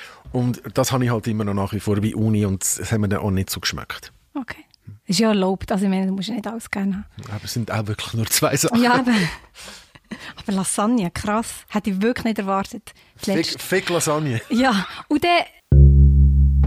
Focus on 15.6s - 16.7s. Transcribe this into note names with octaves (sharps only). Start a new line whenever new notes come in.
C#2